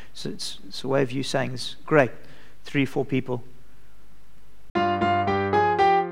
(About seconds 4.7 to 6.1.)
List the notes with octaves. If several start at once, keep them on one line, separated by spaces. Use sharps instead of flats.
G2 F4 F5
G2 F4 F5
G2 G4 G5
F3 G#4 G#5
F3 G4 G5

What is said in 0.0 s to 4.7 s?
it's, it's, a way of you saying, great. Three, four people